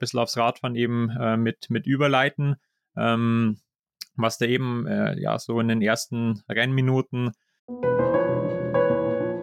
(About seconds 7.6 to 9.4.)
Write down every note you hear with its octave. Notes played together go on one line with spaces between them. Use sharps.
B3
E1 B4
E2 C5
F3 B4 C#5
E1
F3
E1
E2 B4 C#5
E2
A#2
F3